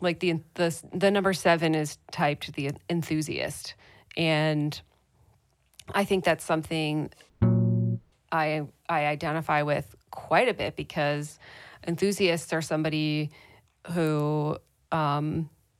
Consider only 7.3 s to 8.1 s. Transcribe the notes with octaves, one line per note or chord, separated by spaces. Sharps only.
A#2 F#3